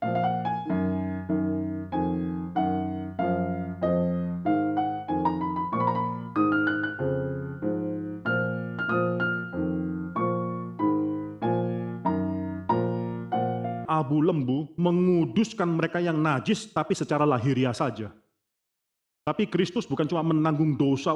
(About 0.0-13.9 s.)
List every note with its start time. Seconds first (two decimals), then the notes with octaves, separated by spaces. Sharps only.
0.02 A#2 F3 F5
0.15 F5
0.24 F#5
0.45 G#5
0.65 F#2 D#3
1.29 F#2 D#3
1.92 F2 D#3 G#5
2.55 F#2 D#3 F#5
3.19 F#2 F3 F5
3.82 F2 F3 D#5
4.45 G#2 D#3 F5
4.77 F#5
5.08 F2 D#3 G#5
5.25 A#5
5.41 B5
5.56 B5
5.72 A#2 F3 C#6
5.80 B5
5.87 A#5
5.95 B5
6.36 G#2 D#3 D#6
6.52 F6
6.67 F#6
6.83 F#6
6.99 F2 C#3 F3
7.62 G#2 F3
8.25 A#2 F3 F6
8.79 F6
8.88 A#2 F3 D#6
9.20 F6
9.53 F2 D#3
10.15 A#2 F3 C#6
10.79 G#2 D#3 B5
11.42 A#2 F3 G#5
12.05 F#2 D#3 A#5
12.69 A#2 F3 A#5
13.31 A#2 F3 F#5
13.64 F5